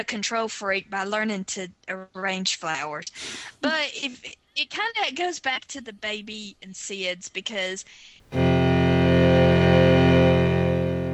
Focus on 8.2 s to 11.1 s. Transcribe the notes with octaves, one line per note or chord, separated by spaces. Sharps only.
F2 C3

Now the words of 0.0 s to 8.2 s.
a control freak by learning to arrange flowers, but if it kind of goes back to the baby and SIDS because